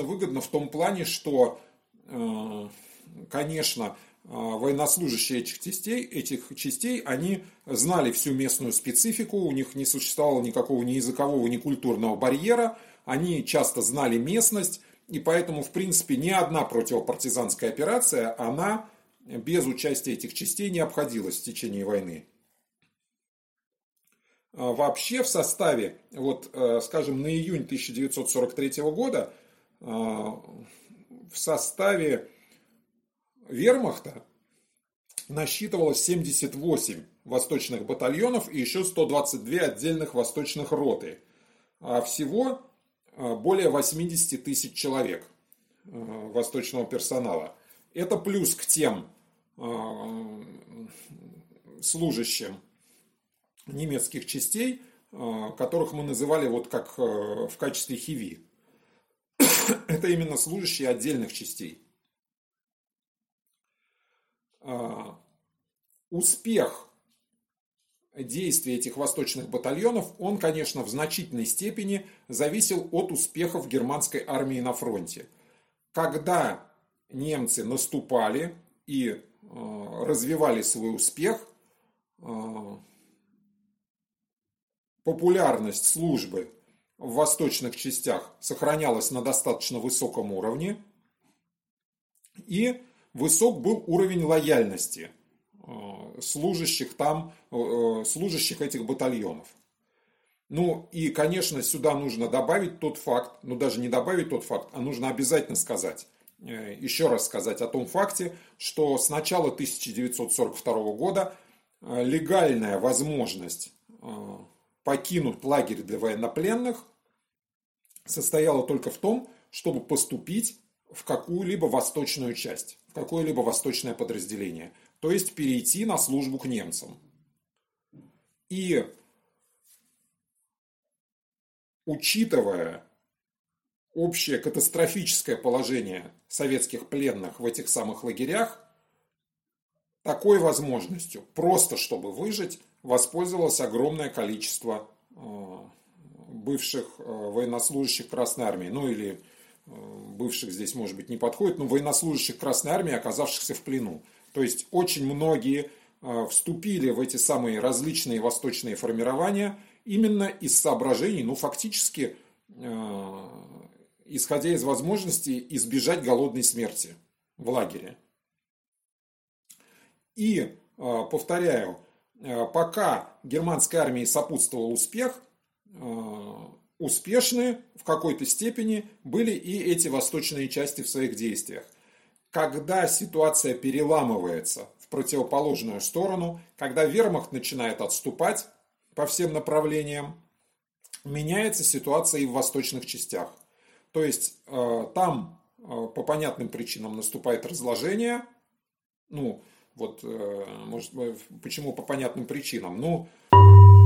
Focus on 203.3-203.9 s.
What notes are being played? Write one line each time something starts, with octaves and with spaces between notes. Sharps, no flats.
G2